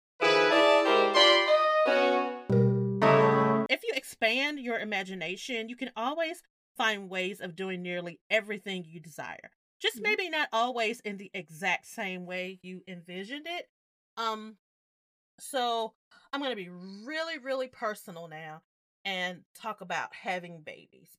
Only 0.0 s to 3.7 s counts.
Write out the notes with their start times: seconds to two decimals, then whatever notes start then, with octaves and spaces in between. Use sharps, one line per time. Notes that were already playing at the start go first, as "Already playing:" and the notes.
0.20 D#3 F3 E4 G#4 B4
0.50 E4 G#4 D5 E5 A5
0.84 G#3 E4 G4 A#4 C5 D5
1.15 F4 G4 D5 B5 C6
1.47 D#5
1.86 B3 C#4 F#4
2.50 B2 G3 A#4
3.02 A2 C#3 A3 E4 D#5 A#5 D#6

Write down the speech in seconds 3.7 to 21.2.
if you expand your imagination, you can always find ways of doing nearly everything you desire. Just Mhm. maybe not always in the exact same way you envisioned it. Um so I'm going to be really really personal now and talk about having babies